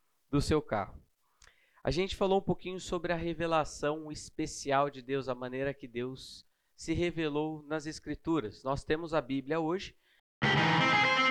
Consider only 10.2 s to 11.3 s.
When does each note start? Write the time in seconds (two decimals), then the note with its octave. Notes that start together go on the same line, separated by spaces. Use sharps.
10.43 C#2 G4
10.57 E3 D#4
10.81 C4
10.93 G#4
11.05 C5
11.17 C4